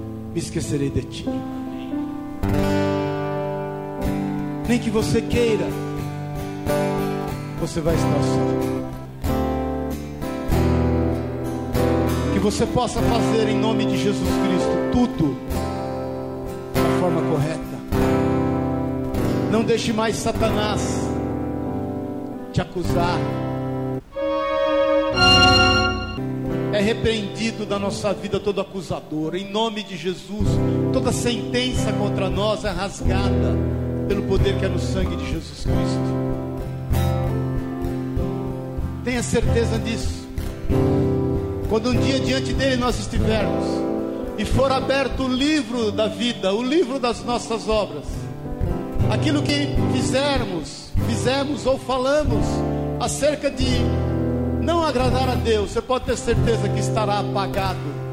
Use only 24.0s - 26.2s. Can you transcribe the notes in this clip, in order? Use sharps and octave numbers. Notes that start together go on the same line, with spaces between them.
D#4 C#5
B1 F#2 A2 C4 F#4 F6